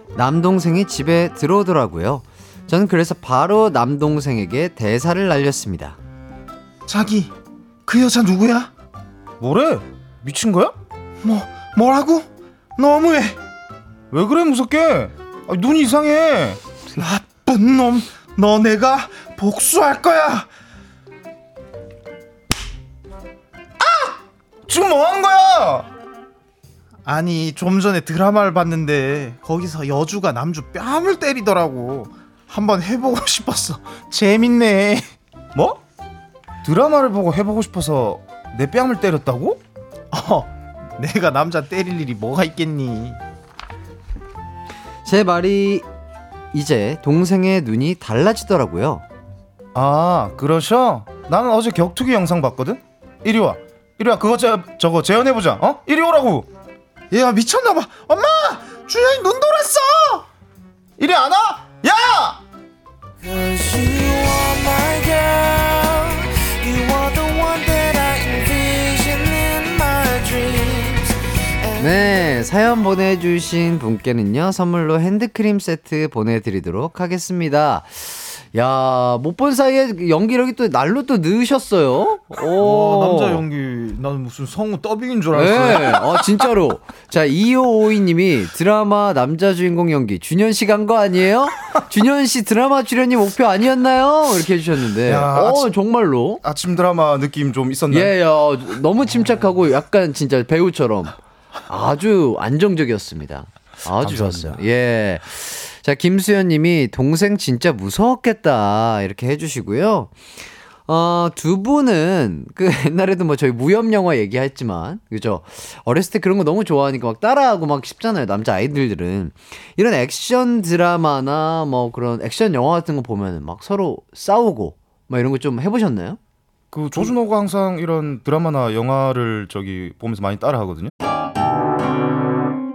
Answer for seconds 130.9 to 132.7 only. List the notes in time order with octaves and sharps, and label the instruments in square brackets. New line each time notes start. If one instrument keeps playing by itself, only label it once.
[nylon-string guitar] D#2 C#4 D5
[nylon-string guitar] D#2 G5 [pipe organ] B2 D3
[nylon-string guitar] C4 C#4